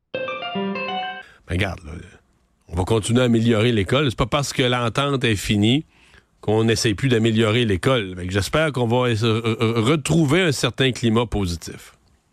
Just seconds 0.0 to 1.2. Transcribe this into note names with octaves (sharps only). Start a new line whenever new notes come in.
C5
D6
F5
G3
C5
F#5
G6